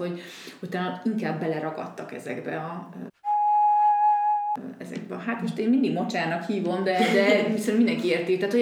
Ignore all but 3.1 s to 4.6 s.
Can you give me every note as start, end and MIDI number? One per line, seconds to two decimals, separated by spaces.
3.25 4.54 80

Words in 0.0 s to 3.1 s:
hogy, hogy talán inkább beleragadtak ezekbe a,